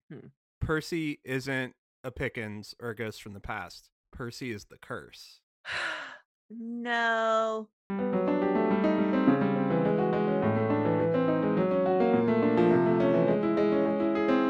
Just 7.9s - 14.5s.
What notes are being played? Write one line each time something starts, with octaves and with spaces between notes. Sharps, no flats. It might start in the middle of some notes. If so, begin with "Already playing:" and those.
Already playing: G3
B3
F#3
D4
G4
A3
G3
D#4
G3
C4
C#3
G3
C4
E3
G#3
F#4
G#3
C#4
A2
A3
D4
E3
E3
C4
D#4
G#3
F#3
C#4
F#4
A#3
A#2
A3
D4
F3
C3
A3
C#4
E3
G#3
E4
G#3
C#4
G#3
E4
G#4
C4